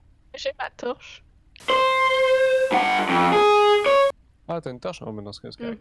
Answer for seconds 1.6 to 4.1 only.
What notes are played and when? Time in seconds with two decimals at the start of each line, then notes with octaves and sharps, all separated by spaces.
1.70 C5
2.72 G2 F#5
3.09 F2
3.32 G#4
3.86 C#5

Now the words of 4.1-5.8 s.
Ah, t'as une torche? Oh, mais dans ce cas, c'est correct.